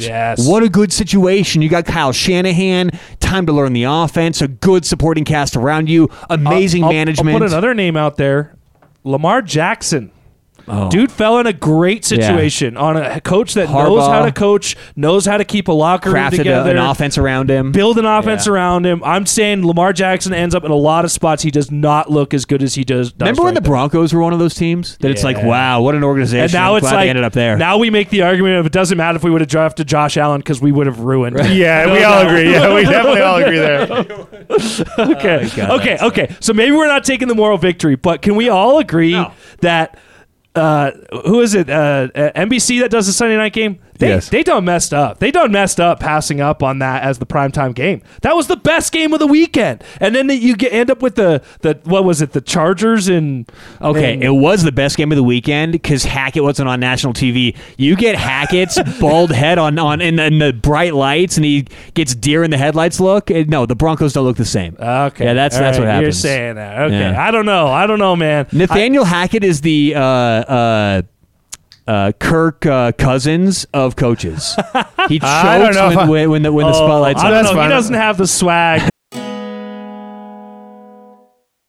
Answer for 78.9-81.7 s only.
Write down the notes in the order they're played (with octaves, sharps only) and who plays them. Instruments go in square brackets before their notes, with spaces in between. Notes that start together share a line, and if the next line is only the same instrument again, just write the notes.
[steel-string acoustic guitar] G#3 B3 G#4